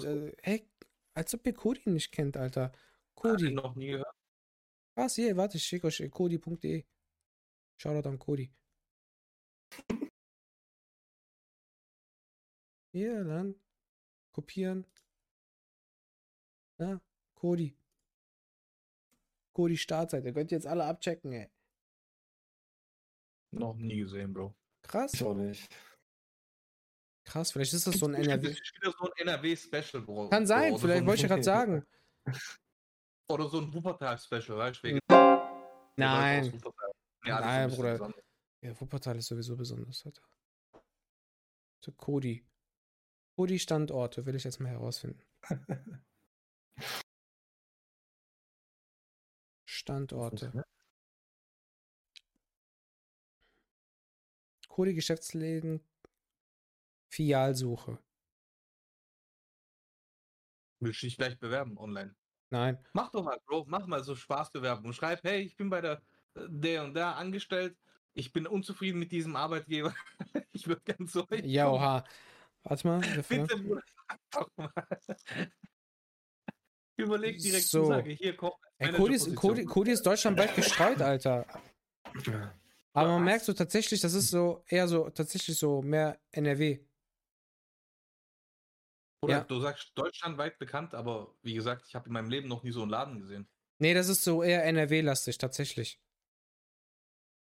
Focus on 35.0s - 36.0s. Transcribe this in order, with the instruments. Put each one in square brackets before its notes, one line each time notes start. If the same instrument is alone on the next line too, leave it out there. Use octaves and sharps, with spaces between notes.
[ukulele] C#4 G4 C5 F5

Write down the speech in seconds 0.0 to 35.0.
Äh, hey, als ob ihr Cody nicht kennt, Alter. Cody. noch nie gehört. Was? Hier, warte, ich schicke euch Cody.de. Shoutout an Cody. Hier, dann. Kopieren. Ja, Cody. Cody Startseite. Könnt ihr jetzt alle abchecken, ey. Noch nie gesehen, Bro. Krass. Ich auch nicht. Krass, vielleicht ist das so ein NRW. Das ist wieder so ein NRW-Special, Bro. Kann sein, Bro, vielleicht so wollte ich gerade sagen. Oder so ein Wuppertal-Special, weißt du?